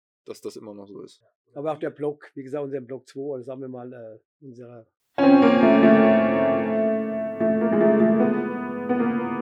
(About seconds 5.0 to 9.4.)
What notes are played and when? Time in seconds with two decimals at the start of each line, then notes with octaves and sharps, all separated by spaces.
5.18 C#4
5.23 C4
5.42 A#3
5.63 A3
5.83 A3
7.40 A3
7.61 A#3
7.72 G#3
7.81 A3
8.00 A3
8.20 B3
8.89 B3
8.99 A#3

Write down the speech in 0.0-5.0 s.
dass das immer noch so ist. Aber auch der Block, wie gesagt, unser Block 2, oder sagen wir mal, äh, unsere